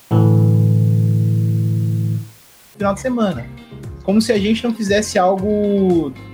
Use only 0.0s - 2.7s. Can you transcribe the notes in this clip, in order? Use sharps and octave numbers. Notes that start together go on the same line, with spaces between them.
A2 D3 E3